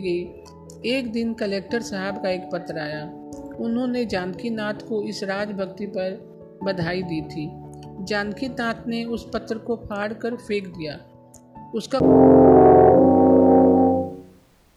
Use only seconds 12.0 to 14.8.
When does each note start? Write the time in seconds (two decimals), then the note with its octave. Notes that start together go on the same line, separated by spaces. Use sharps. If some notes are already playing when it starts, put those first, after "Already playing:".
Already playing: F2 C3 D#3
12.42 F#4
12.92 F#2 D#3 F#3 C4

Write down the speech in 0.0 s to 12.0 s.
गई। एक दिन कलेक्टर साहब का एक पत्र आया। उन्होंने जानकी नाथ को इस राजभक्ति पर बधाई दी थी। जानकी नाथ ने उस पत्र को फाड़ कर फेंक दिया। उसका